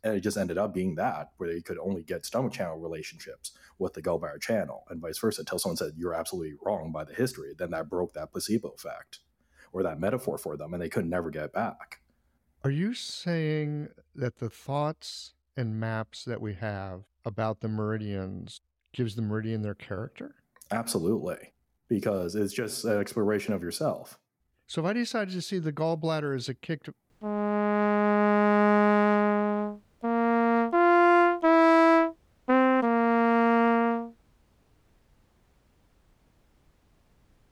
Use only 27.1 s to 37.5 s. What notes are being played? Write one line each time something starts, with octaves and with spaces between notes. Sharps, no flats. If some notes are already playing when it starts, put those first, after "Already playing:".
G#3
A#3
F4
E4
C4
A#3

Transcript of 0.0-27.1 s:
And it just ended up being that, where they could only get stomach channel relationships with the gallbladder channel and vice versa until someone said, you're absolutely wrong by the history. Then that broke that placebo effect. or that metaphor for them, and they could never get back. Are you saying that the thoughts and maps that we have about the meridians gives the meridian their character? Absolutely, because it's just an exploration of yourself. So if I decided to see the gallbladder as a kicked,